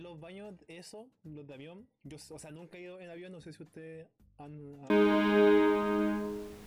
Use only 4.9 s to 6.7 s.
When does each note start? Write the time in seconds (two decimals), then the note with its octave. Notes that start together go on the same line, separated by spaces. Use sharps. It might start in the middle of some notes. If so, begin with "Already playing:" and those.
Already playing: G#3 D#4
5.09 G#4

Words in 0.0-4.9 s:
los baños, eso, los de avión. Yo, o sea, nunca he ido en avión, no sé si ustedes han.